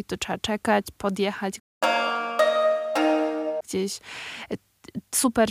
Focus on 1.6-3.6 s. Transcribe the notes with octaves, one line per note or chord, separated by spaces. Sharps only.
F#3 A#3
D#5
D#3 A#3 D#4